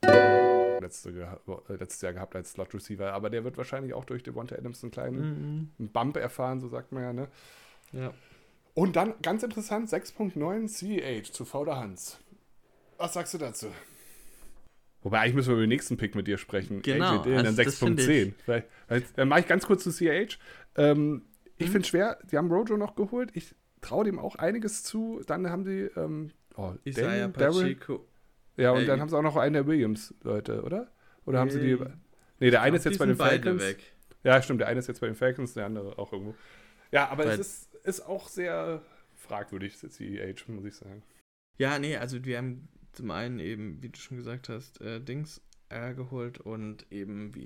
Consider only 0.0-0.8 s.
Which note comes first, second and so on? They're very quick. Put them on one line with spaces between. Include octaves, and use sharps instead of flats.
F#4 D5 B4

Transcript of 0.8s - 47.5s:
letzte, äh, letztes Jahr gehabt als Slot Receiver, aber der wird wahrscheinlich auch durch Devonta Adams einen kleinen mhm. Bump erfahren, so sagt man ja, ne? Ja. Und dann, ganz interessant, 6.9 CH zu Fauder Hans. Was sagst du dazu? Wobei, eigentlich müssen wir über den nächsten Pick mit dir sprechen. Genau. AJ Dillon, also dann 6.10. Dann mache ich ganz kurz zu CH. Ähm, ich mhm. finde es schwer, die haben Rojo noch geholt. Ich traue dem auch einiges zu. Dann haben die ähm, oh, Isaiah Pacheco. Ja, und Ey. dann haben sie auch noch einen der Williams-Leute, oder? Oder haben sie die. Nee, der eine ist jetzt bei den Falcons. Weg. Ja, stimmt, der eine ist jetzt bei den Falcons, der andere auch irgendwo. Ja, aber Weil es ist ist auch sehr fragwürdig, CEH, muss ich sagen. Ja, nee, also wir haben zum einen eben, wie du schon gesagt hast, äh, Dings äh, geholt und eben, wie